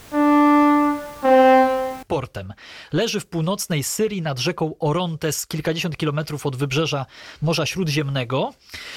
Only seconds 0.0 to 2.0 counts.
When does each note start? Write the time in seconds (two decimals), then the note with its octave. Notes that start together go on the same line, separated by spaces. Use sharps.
0.14 D4
1.24 C4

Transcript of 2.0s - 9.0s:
portem. Leży w północnej Syrii nad rzeką Orontes, kilkadziesiąt kilometrów od wybrzeża Morza Śródziemnego.